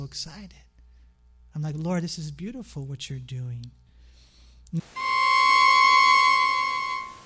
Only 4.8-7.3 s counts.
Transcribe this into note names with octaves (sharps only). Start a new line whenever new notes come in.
C6 C#6